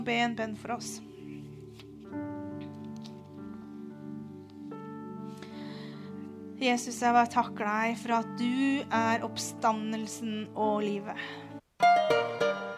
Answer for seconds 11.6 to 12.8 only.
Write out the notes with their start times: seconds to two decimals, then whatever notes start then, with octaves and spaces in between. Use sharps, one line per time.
11.80 G3 F5
11.96 D#5
12.10 A#2 A#4 D5
12.40 G3 A#4 D5